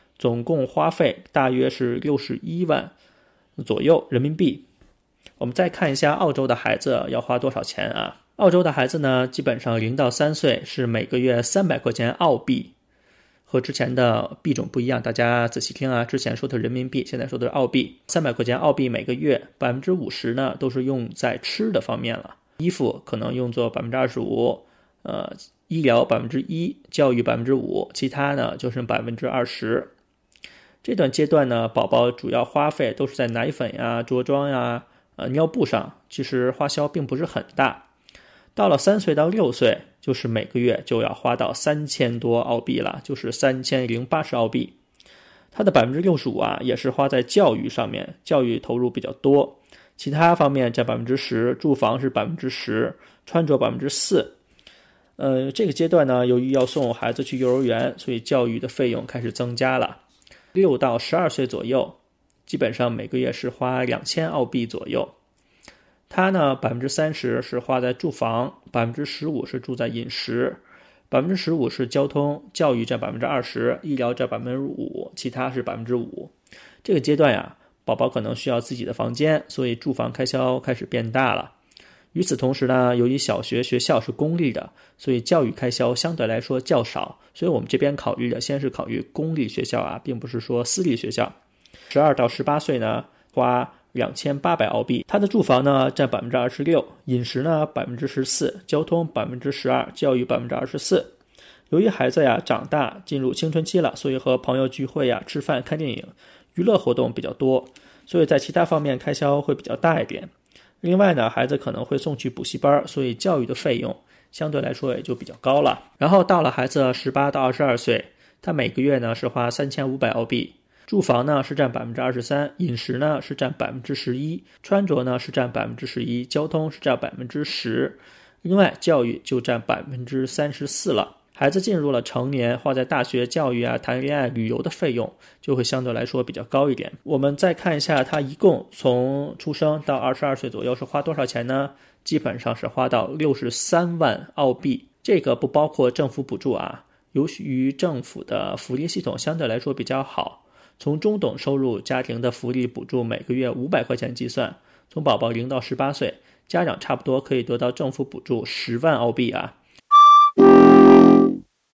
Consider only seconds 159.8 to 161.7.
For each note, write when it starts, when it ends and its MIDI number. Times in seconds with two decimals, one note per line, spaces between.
159.91 160.25 86
160.38 161.35 29
160.38 161.24 67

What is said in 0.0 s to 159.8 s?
总共花费大约是六十一万左右人民币。我们再看一下澳洲的孩子要花多少钱啊？澳洲的孩子呢，基本上零到三岁是每个月三百块钱澳币。和之前的币种不一样，大家仔细听啊！之前说的人民币，现在说的是澳币，三百块钱澳币每个月，百分之五十呢都是用在吃的方面了，衣服可能用作百分之二十五，呃，医疗百分之一，教育百分之五，其他呢就剩百分之二十。这段阶段呢，宝宝主要花费都是在奶粉呀、着装呀、呃尿布上，其实花销并不是很大。到了三岁到六岁，就是每个月就要花到三千多澳币了，就是三千零八十澳币。它的百分之六十五啊，也是花在教育上面，教育投入比较多。其他方面占百分之十，住房是百分之十，穿着百分之四。呃，这个阶段呢，由于要送孩子去幼儿园，所以教育的费用开始增加了。六到十二岁左右，基本上每个月是花两千澳币左右。他呢，百分之三十是花在住房，百分之十五是住在饮食，百分之十五是交通、教育占百分之二十，医疗占百分之五，其他是百分之五。这个阶段呀，宝宝可能需要自己的房间，所以住房开销开始变大了。与此同时呢，由于小学学校是公立的，所以教育开销相对来说较少，所以我们这边考虑的先是考虑公立学校啊，并不是说私立学校。十二到十八岁呢，花。两千八百澳币，他的住房呢占百分之二十六，饮食呢百分之十四，交通百分之十二，教育百分之二十四。由于孩子呀长大进入青春期了，所以和朋友聚会呀、吃饭、看电影、娱乐活动比较多，所以在其他方面开销会比较大一点。另外呢，孩子可能会送去补习班，所以教育的费用相对来说也就比较高了。然后到了孩子十八到二十二岁，他每个月呢是花三千五百澳币。住房呢是占百分之二十三，饮食呢是占百分之十一，穿着呢是占百分之十一，交通是占百分之十，另外教育就占百分之三十四了。孩子进入了成年，花在大学教育啊、谈恋爱、旅游的费用就会相对来说比较高一点。我们再看一下，他一共从出生到二十二岁左右是花多少钱呢？基本上是花到六十三万澳币，这个不包括政府补助啊。由于政府的福利系统相对来说比较好。从中等收入家庭的福利补助每个月五百块钱计算，从宝宝零到十八岁，家长差不多可以得到政府补助十万澳币啊。